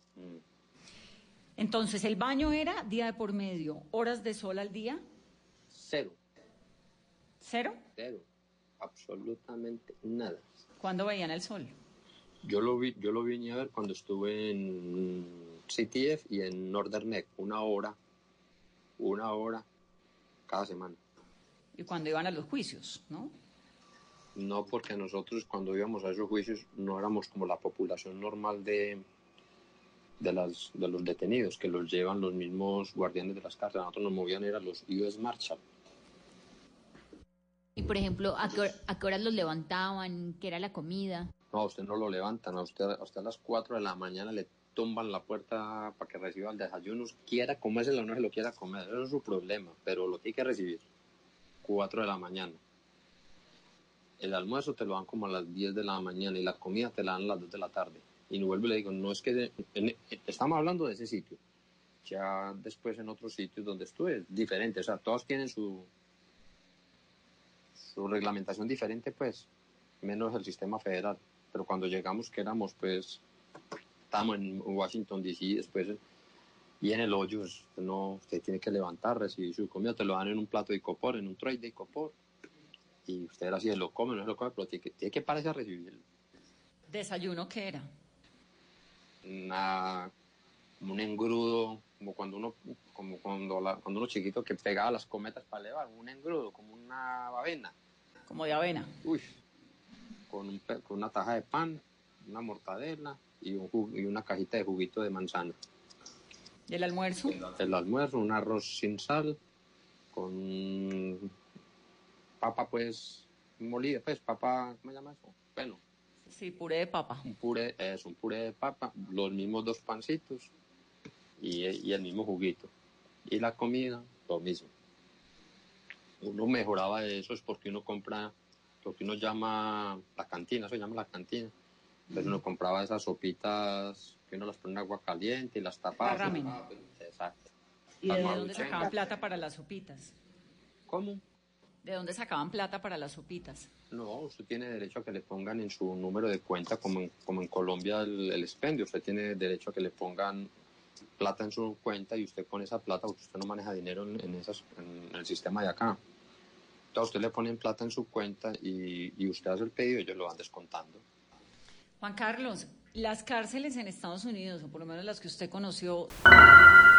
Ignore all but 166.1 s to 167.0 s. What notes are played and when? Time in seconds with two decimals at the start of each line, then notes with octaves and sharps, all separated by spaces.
166.26 F#6
166.32 B6
166.38 F6